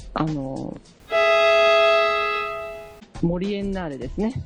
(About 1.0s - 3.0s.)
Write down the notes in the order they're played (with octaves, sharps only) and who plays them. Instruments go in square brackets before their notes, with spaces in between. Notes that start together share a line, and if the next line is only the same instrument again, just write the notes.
[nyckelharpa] G#4 E5